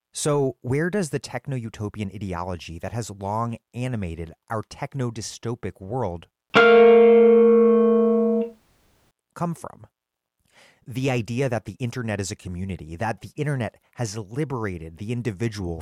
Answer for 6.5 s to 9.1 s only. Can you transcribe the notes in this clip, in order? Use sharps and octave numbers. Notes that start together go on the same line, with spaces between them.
A3 A4 A#4 F5 F6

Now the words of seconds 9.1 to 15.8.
come from? The idea that the internet is a community, that the internet has liberated the individual